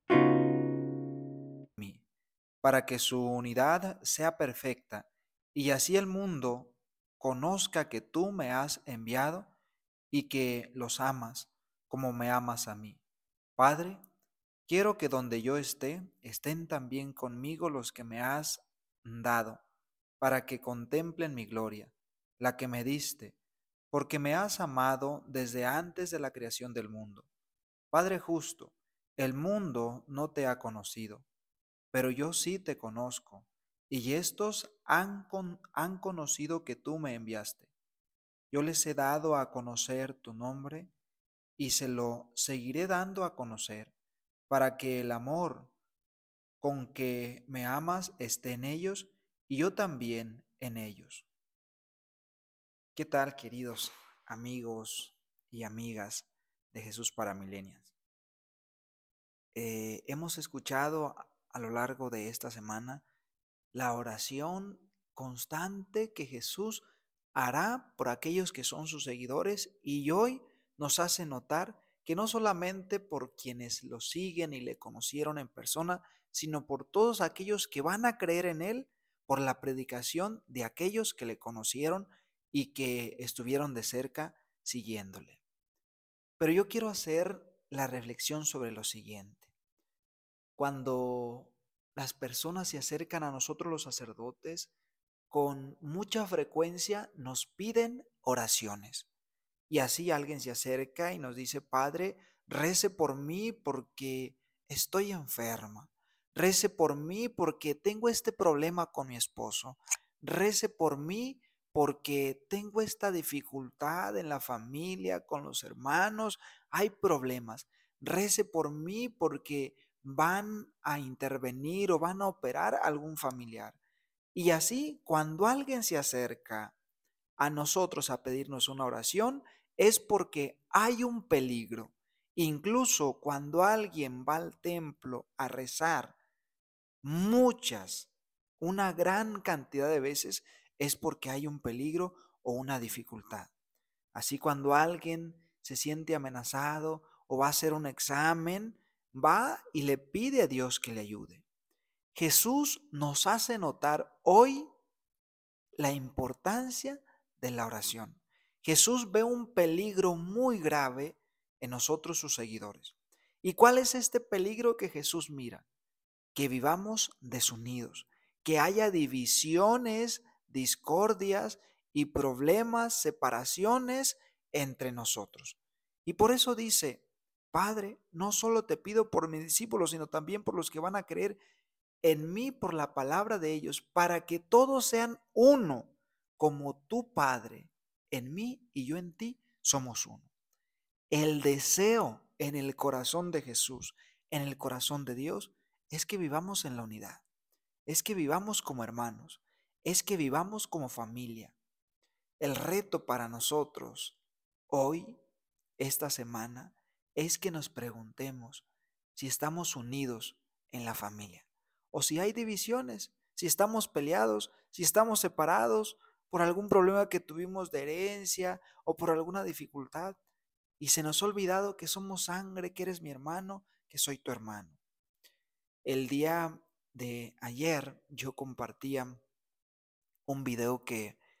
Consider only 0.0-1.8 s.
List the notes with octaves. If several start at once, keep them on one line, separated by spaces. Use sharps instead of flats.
C#3 B3 D#4 F4 F#4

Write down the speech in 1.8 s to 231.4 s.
mí para que su unidad sea perfecta, y así el mundo conozca que tú me has enviado y que los amas como me amas a mí. Padre, quiero que donde yo esté, estén también conmigo los que me has dado, para que contemplen mi gloria, la que me diste, porque me has amado desde antes de la creación del mundo. Padre justo, el mundo no te ha conocido pero yo sí te conozco, y estos han, han conocido que tú me enviaste. Yo les he dado a conocer tu nombre, y se lo seguiré dando a conocer, para que el amor con que me amas esté en ellos, y yo también en ellos. ¿Qué tal, queridos amigos y amigas de Jesús para Milenias? Eh, hemos escuchado a lo largo de esta semana la oración constante que Jesús hará por aquellos que son sus seguidores y hoy nos hace notar que no solamente por quienes lo siguen y le conocieron en persona, sino por todos aquellos que van a creer en Él por la predicación de aquellos que le conocieron y que estuvieron de cerca siguiéndole. Pero yo quiero hacer la reflexión sobre lo siguiente cuando las personas se acercan a nosotros los sacerdotes, con mucha frecuencia nos piden oraciones. Y así alguien se acerca y nos dice, Padre, rece por mí porque estoy enferma. Rece por mí porque tengo este problema con mi esposo. Rece por mí porque tengo esta dificultad en la familia, con los hermanos. Hay problemas. Rece por mí porque van a intervenir o van a operar algún familiar. Y así, cuando alguien se acerca a nosotros a pedirnos una oración, es porque hay un peligro. Incluso cuando alguien va al templo a rezar, muchas, una gran cantidad de veces, es porque hay un peligro o una dificultad. Así cuando alguien se siente amenazado o va a hacer un examen, va y le pide a Dios que le ayude. Jesús nos hace notar hoy la importancia de la oración. Jesús ve un peligro muy grave en nosotros sus seguidores. ¿Y cuál es este peligro que Jesús mira? Que vivamos desunidos, que haya divisiones, discordias y problemas, separaciones entre nosotros. Y por eso dice, Padre, no solo te pido por mis discípulos, sino también por los que van a creer en mí por la palabra de ellos, para que todos sean uno, como tu Padre en mí y yo en ti somos uno. El deseo en el corazón de Jesús, en el corazón de Dios, es que vivamos en la unidad, es que vivamos como hermanos, es que vivamos como familia. El reto para nosotros hoy, esta semana, es que nos preguntemos si estamos unidos en la familia o si hay divisiones, si estamos peleados, si estamos separados por algún problema que tuvimos de herencia o por alguna dificultad y se nos ha olvidado que somos sangre, que eres mi hermano, que soy tu hermano. El día de ayer yo compartía un video que,